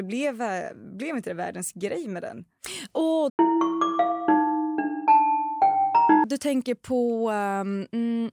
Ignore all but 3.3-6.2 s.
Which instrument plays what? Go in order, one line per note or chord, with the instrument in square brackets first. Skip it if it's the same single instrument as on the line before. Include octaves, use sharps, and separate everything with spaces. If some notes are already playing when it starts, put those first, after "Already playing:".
[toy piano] E4
C#6
D6
F5
D#4
D4
A5
G5
A#5
D#4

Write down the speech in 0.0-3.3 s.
blev, blev inte det världens grej med den. Åh,